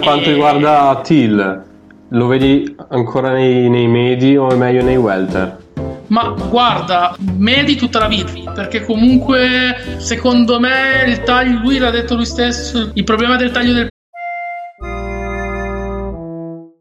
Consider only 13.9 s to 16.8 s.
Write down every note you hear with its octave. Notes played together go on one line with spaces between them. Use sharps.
F5
A#1 G3 F4 D#6
E3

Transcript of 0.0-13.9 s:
quanto E- riguarda Till, lo vedi ancora nei, nei medi o è meglio nei welter? Ma guarda, medi tutta la vita, perché comunque secondo me il taglio, lui l'ha detto lui stesso, il problema del taglio del